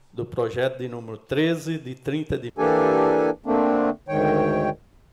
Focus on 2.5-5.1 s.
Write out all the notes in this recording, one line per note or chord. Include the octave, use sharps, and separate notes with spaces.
E3 A#3 D4 G4 A4 G#5
D3 A3 A#3 C4 D4
D2 G#2 D#3 C#5 G5